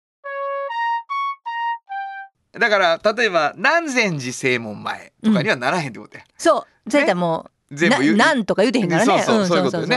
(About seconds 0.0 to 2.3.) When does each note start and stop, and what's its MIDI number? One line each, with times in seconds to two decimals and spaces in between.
0.25 0.68 73
0.69 0.99 82
1.10 1.31 85
1.46 1.73 82
1.90 2.23 79